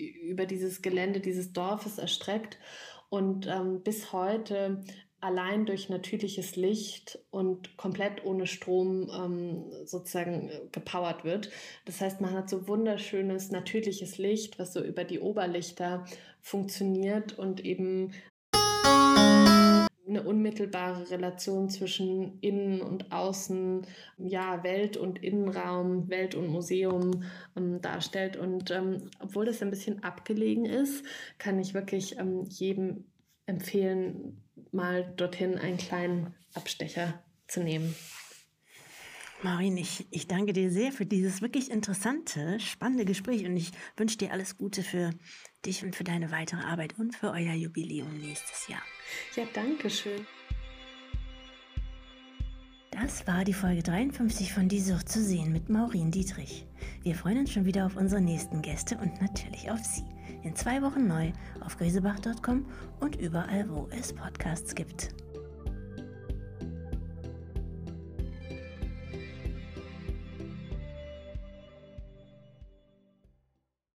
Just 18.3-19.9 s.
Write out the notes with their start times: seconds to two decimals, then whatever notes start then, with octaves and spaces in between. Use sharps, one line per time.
18.54 G#4
18.84 C#4
19.16 G#3
19.46 E4